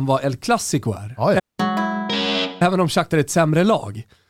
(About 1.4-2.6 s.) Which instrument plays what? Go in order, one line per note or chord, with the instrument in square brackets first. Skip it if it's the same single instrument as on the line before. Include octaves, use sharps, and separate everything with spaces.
[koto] F#3 [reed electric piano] G#3
[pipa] E4
[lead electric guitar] C#4 A#4